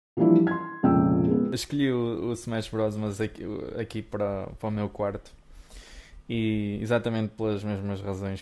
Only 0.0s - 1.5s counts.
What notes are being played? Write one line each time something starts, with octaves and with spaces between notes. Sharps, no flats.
E3 F3 G3 A#3 D4 E4
C6 G#6
F1 C#2 A#2 G5 E6
G#3 B3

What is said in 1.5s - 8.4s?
escolhi o, o Smash Bros, mas aqui, aqui para, para o meu quarto. E exatamente pelas mesmas razões